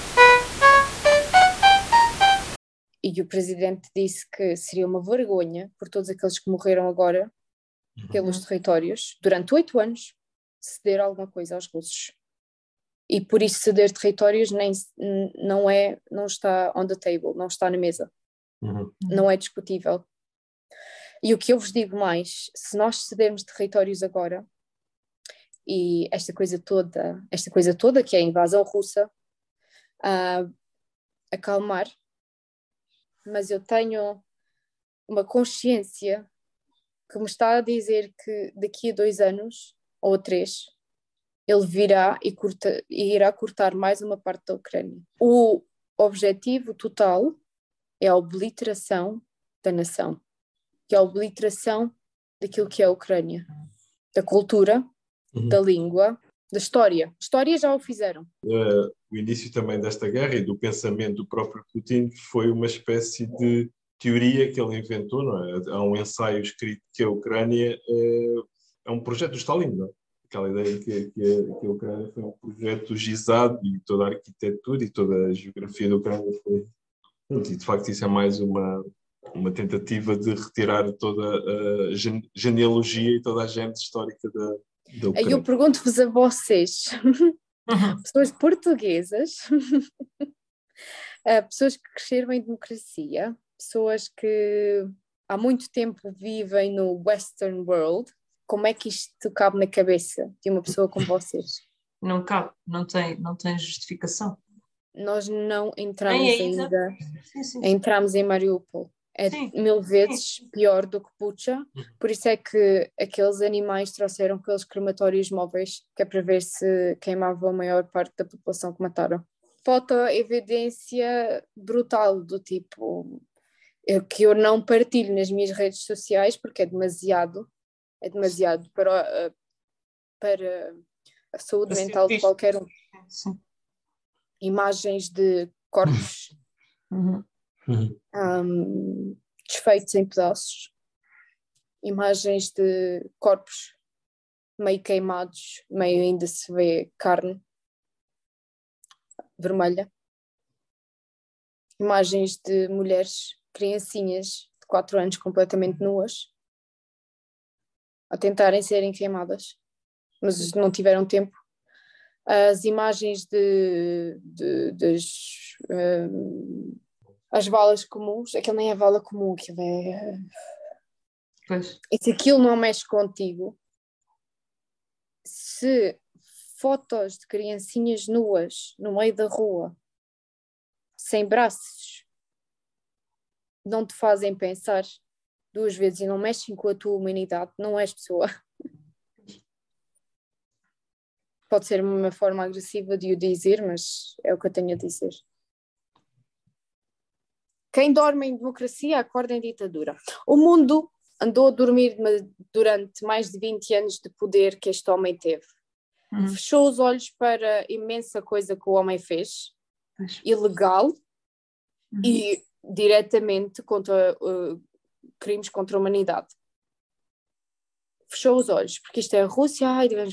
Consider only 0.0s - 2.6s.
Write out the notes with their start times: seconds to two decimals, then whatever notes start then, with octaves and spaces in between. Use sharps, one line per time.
0.18 B4
0.62 C#5
1.05 D5
1.34 F#5
1.63 G5
1.92 A#5
2.21 G5